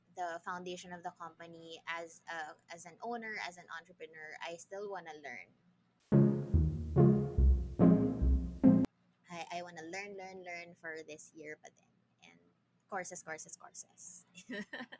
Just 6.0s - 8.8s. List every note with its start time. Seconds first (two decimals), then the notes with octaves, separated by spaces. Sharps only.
6.12 C#3 F3 G#3
6.54 D#2
6.96 C#3 F3 G#3
7.38 C2
7.79 A#2 F3 G#3 C4
8.22 C2
8.64 A#2 F3 G#3 C4